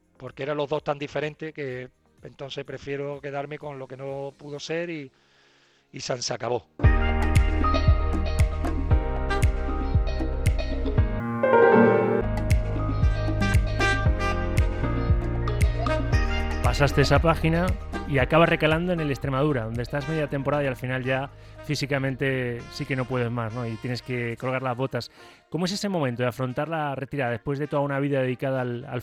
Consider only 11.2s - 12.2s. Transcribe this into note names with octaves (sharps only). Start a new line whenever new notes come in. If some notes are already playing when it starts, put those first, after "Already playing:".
Already playing: A#2
C5
A#4
G4
A#2 G3 A4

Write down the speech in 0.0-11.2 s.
porque eran los dos tan diferentes que entonces prefiero quedarme con lo que no pudo ser y, y se acabó.